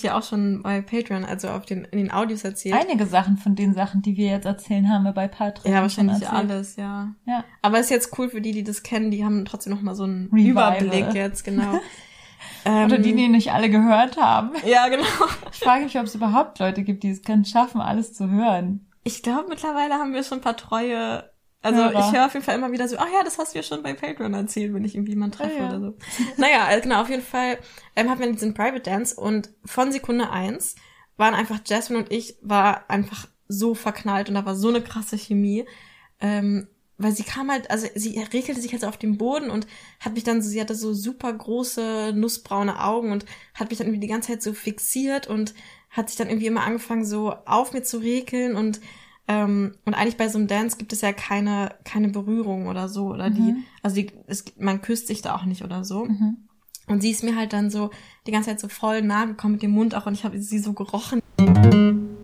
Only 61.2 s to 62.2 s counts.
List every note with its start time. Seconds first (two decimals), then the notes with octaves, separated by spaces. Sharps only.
61.39 G3
61.47 F2
61.55 G#2
61.63 A#2
61.72 G#3